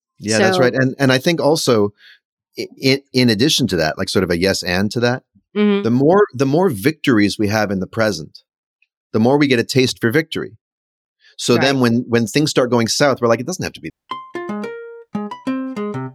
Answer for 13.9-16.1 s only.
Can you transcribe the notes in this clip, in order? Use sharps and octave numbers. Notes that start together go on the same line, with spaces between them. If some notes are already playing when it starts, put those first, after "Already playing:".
C6
F4
G#3
A#4
G#3
B5
C4
G#3
C3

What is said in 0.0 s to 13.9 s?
Yeah, that's right. And and I think also in, in addition to that, like sort of a yes and to that, Mhm. the more the more victories we have in the present, the more we get a taste for victory. So then when when things start going south, we're like, it doesn't have to be